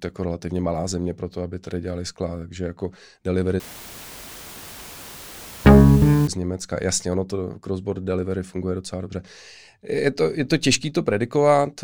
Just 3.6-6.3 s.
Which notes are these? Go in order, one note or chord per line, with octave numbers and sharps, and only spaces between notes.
C#2 C#3 G#3
D3